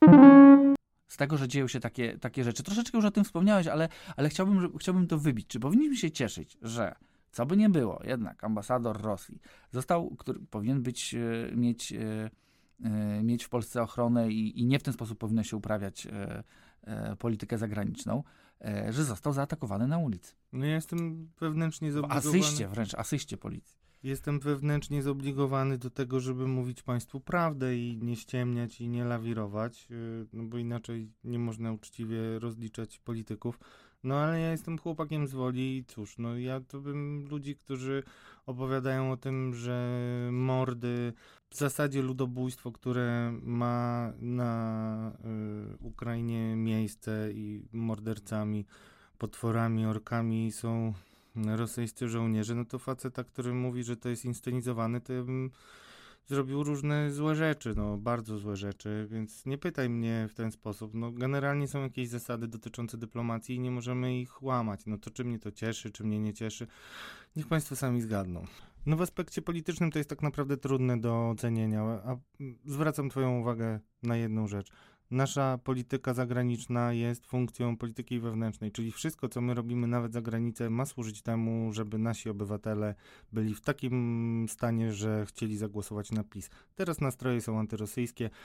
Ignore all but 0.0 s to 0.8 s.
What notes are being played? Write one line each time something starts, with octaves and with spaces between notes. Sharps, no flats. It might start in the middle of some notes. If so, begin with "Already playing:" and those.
D#4
F3
D4
C4
C#4